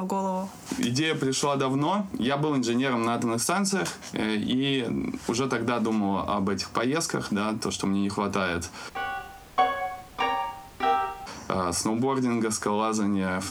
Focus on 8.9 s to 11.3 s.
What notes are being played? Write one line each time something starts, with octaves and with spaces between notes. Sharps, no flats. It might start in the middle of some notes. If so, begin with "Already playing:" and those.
G4 C#5 F#5
C#5 F#5 C#6
C#5 G5 A#5 D6
G4 A#4 E5 G5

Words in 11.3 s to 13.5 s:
э, сноубординга, скалолазания,